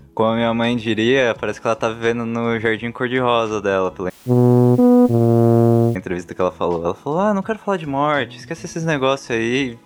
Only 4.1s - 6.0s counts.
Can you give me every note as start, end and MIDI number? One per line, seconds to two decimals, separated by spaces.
4.28 4.75 47
4.78 5.09 59
5.09 5.91 46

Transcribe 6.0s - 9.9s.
entrevista que ela falou. Ela falou, ah, não quero falar de morte, esquece esses negócios aí.